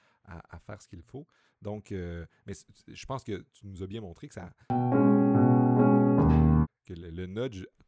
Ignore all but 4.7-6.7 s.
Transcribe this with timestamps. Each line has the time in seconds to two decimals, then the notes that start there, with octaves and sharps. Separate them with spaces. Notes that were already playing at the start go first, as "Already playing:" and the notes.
Already playing: B2 G5
4.92 G#3 C#4
5.34 B2
5.76 G#3 C#4
6.18 D#2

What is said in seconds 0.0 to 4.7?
à, faire ce qu'il faut. Donc, euh, mais je pense que tu nous as bien montré que, ça,